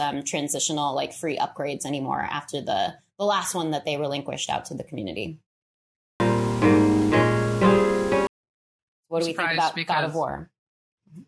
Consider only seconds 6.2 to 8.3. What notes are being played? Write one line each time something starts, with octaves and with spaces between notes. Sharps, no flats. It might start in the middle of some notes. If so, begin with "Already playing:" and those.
Already playing: A#2 G3 A#3 C4 F4
G#2 G3 A#3
A#2 G#3 C#4
G3 C4 F4 G#4
G3 C#4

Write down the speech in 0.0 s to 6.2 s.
um, transitional like free upgrades anymore after the the last one that they relinquished out to the community.